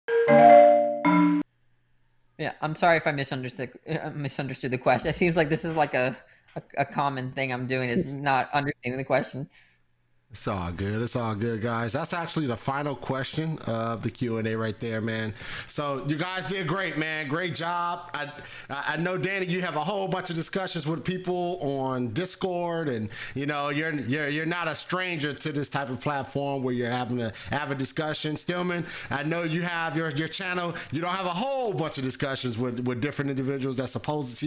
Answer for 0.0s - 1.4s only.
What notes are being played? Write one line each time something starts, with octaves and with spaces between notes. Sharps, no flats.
A#4
D3 A#3 D4 D5
F5
D5
F3 D4